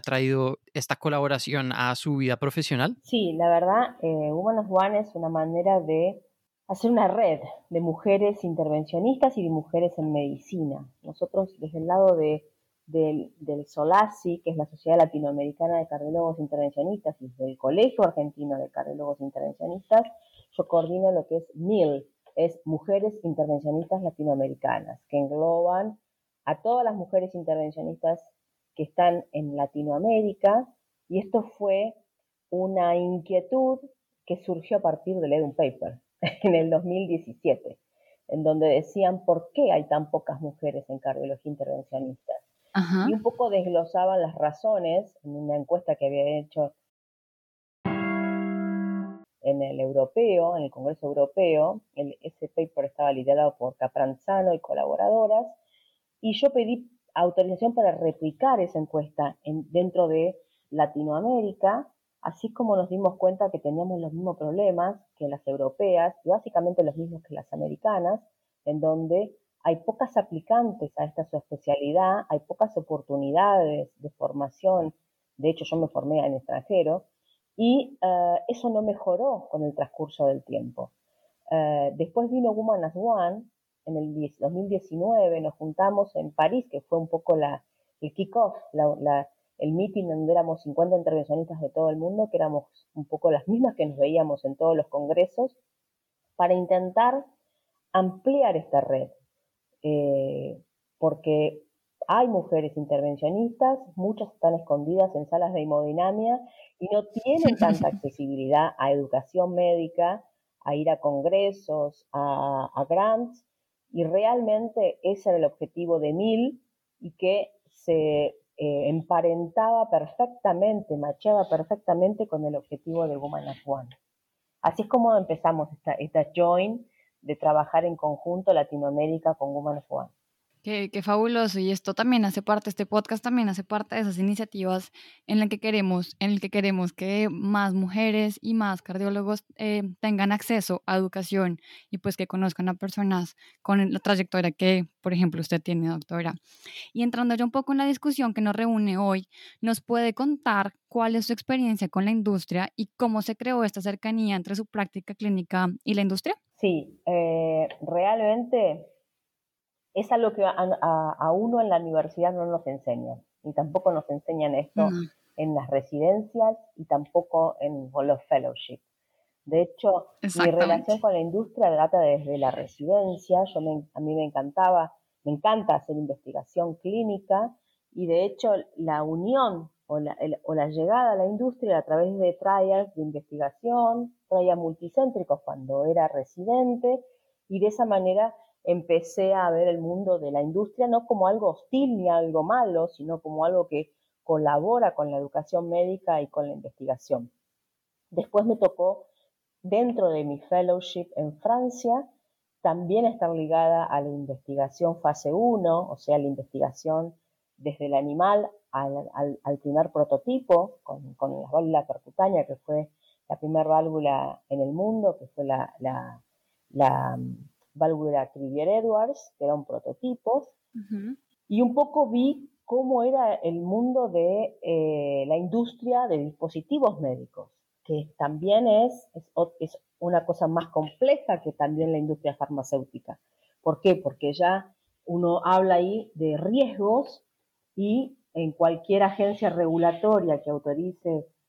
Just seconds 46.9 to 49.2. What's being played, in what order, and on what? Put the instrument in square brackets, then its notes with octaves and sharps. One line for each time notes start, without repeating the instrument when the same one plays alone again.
[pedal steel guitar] G3 E4 C#5 F5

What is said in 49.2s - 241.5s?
en el europeo, en el Congreso Europeo. ese paper estaba liderado por Capranzano y colaboradoras. Y yo pedí autorización para replicar esa encuesta dentro de Latinoamérica, así como nos dimos cuenta que teníamos los mismos problemas que las europeas y básicamente los mismos que las americanas, en donde hay pocas aplicantes a esta especialidad, hay pocas oportunidades de formación, de hecho yo me formé en extranjero, y eh, eso no mejoró con el transcurso del tiempo. Eh, después vino Woman as One, en el 2019 nos juntamos en París, que fue un poco la, el kick-off, el meeting donde éramos 50 intervencionistas de todo el mundo, que éramos un poco las mismas que nos veíamos en todos los congresos, para intentar ampliar esta red. Eh, porque hay mujeres intervencionistas, muchas están escondidas en salas de hemodinamia y no tienen tanta accesibilidad a educación médica, a ir a congresos, a, grants, y realmente ese era el objetivo de Mil y que se eh, emparentaba perfectamente, machaba perfectamente con el objetivo de Woman as One. Así es como empezamos esta, esta join de trabajar en conjunto Latinoamérica con Woman as One. Qué, fabuloso. Y esto también hace parte, este podcast también hace parte de esas iniciativas en las que queremos, en el que queremos que más mujeres y más cardiólogos eh, tengan acceso a educación y pues que conozcan a personas con la trayectoria que, por ejemplo, usted tiene, doctora. Y entrando ya un poco en la discusión que nos reúne hoy, ¿nos puede contar cuál es su experiencia con la industria y cómo se creó esta cercanía entre su práctica clínica y la industria? Sí, eh, realmente es algo que a, uno en la universidad no nos enseñan, y tampoco nos enseñan esto en las residencias y tampoco en los fellowships. De hecho, mi relación con la industria data desde la residencia. Yo a mí me encantaba, me encanta hacer investigación clínica y de hecho la unión o la, o la llegada a la industria a través de trials de investigación, trials multicéntricos cuando era residente y de esa manera empecé a ver el mundo de la industria no como algo hostil ni algo malo, sino como algo que colabora con la educación médica y con la investigación. Después me tocó, dentro de mi fellowship en Francia, también estar ligada a la investigación fase 1, o sea, la investigación desde el animal al, primer prototipo, con, la válvula percutánea, que fue la primera válvula en el mundo, que fue la, válvula Crivier Edwards, que era un prototipo, y un poco vi cómo era el mundo de eh, la industria de dispositivos médicos, que también es, es, es, una cosa más compleja que también la industria farmacéutica. ¿Por qué? Porque ya uno habla ahí de riesgos y en cualquier agencia regulatoria que autorice